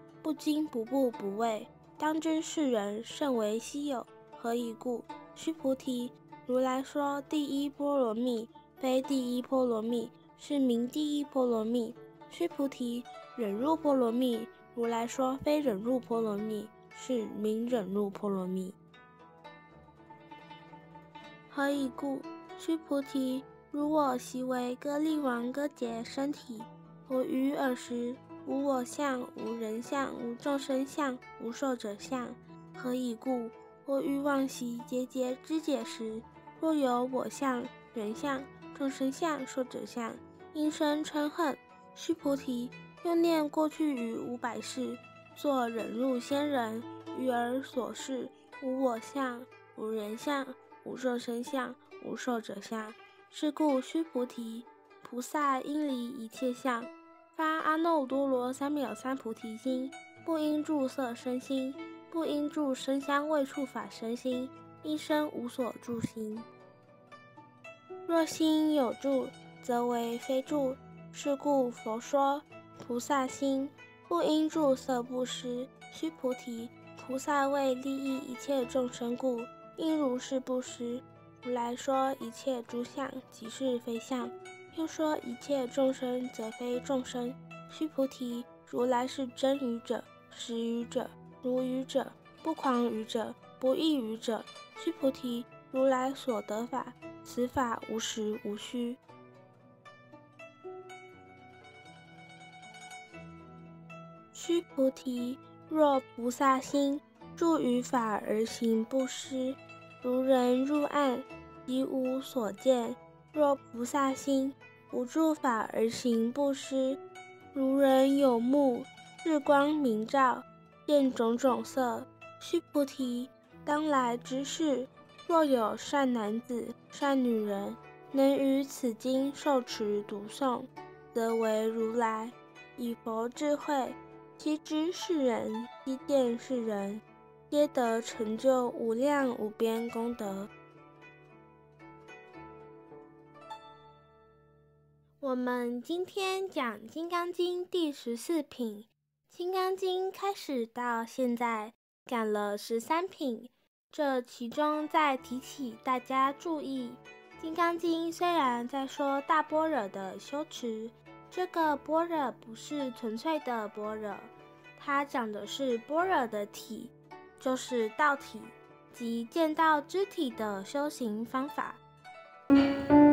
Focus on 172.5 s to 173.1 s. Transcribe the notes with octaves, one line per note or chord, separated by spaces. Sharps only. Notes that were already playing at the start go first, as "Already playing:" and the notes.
Already playing: C#4
D4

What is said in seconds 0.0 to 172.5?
不惊不怖不畏，当知是人甚为稀有。何以故？须菩提，如来说第一波罗蜜，非第一波罗蜜，是名第一波罗蜜。须菩提，忍入波罗蜜。如来说：“非忍入波罗蜜，是名忍入波罗蜜。何以故？须菩提，如我昔为歌利王割截身体，我于尔时无我相，无人相，无众生相，无寿者相。何以故？我于往昔节节肢解时，若有我相、人相、众生相、寿者相，应生嗔恨。须菩提。”又念过去于五百世，作忍辱仙人，于尔所示，无我相，无人相，无众生相，无寿者相。是故须菩提，菩萨应离一切相，发阿耨多罗三藐三菩提心，不应住色身心，不应住声香味触法身心，应生无所住心。若心有住，则为非住。是故佛说。菩萨心不应住色布施，须菩提，菩萨为利益一切众生故，应如是布施。如来说一切诸相即是非相，又说一切众生则非众生。须菩提，如来是真语者，实语者，如语者，不诳语者，不异语者。须菩提，如来所得法，此法无实无虚。须菩提，若菩萨心住于法而行布施，如人入暗，即无所见；若菩萨心不住法而行布施，如人有目，日光明照，见种种色。须菩提，当来之事，若有善男子、善女人，能于此经受持读诵，则为如来，以佛智慧。悉知是人，悉见是人，皆得成就无量无边功德。我们今天讲《金刚经》第十四品，《金刚经》开始到现在讲了十三品，这其中再提起大家注意，《金刚经》虽然在说大般若的修持。这个般若不是纯粹的般若，它讲的是般若的体，就是道体即见到肢体的修行方法。